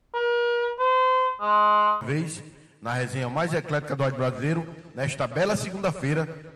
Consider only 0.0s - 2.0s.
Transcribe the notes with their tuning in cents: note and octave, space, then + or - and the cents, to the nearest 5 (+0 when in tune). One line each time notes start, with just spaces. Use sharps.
A#4 +40
C5 -30
G#3 +15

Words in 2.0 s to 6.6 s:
vez na resenha mais eclética do rádio brasileiro, nesta bela segunda-feira,